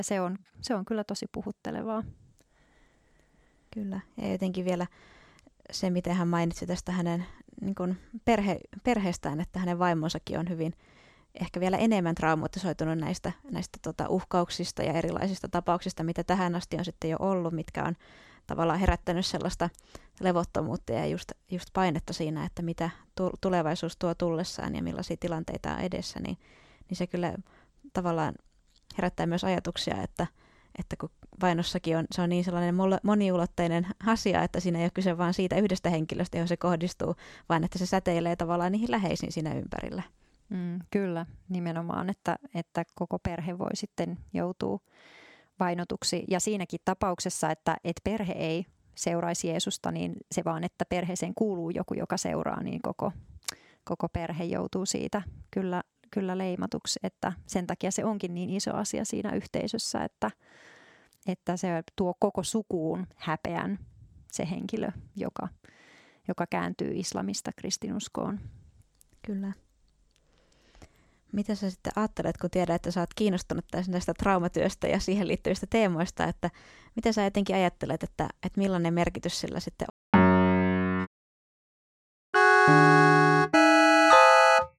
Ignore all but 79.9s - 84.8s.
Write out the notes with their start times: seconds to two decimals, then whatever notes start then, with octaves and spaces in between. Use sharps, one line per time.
80.14 F#2
82.34 F#4 G#4 F#6
82.68 D#3 D4
83.54 D#4 E5 G#5 F#6
84.10 C5 A5 D#6